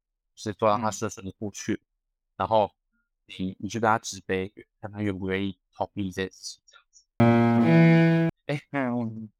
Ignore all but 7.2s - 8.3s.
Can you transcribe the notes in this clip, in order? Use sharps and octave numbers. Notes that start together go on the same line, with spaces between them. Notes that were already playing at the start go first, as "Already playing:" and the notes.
Already playing: A#2
E3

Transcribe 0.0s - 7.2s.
就是都让他顺顺的过去，然后你你就跟他直杯，看他愿不愿意同意这件事情，这样子，